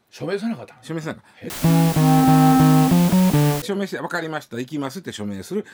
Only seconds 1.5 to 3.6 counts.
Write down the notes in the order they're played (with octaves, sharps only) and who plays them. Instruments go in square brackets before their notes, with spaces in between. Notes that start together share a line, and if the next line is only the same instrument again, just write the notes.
[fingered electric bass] E3 [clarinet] C#4
[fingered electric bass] D#3 [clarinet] C4
[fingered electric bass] D#3
D#3
F3
F#3
D3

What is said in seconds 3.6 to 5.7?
署名して分かりました。行きますって署名する。